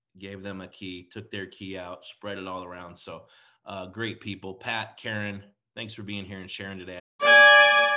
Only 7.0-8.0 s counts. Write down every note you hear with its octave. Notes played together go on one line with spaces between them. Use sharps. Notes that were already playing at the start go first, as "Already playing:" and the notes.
D5 G#5